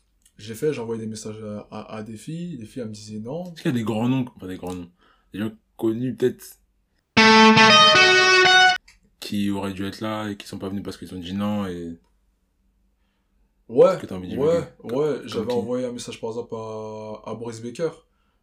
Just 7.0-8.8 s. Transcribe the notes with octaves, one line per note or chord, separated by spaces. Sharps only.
A3
A3
D#5
F#4
F#5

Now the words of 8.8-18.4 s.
qui auraient dû être là et qui sont pas venus parce qu'ils ont dit non et Ouais, que envie ouais, ouais, j'avais? envoyé un message par exemple à, à Boris Baker.